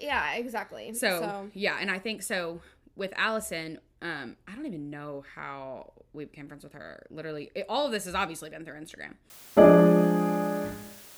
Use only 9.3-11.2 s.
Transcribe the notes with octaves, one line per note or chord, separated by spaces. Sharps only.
F3 G#3 D4 G#4 D5 D#5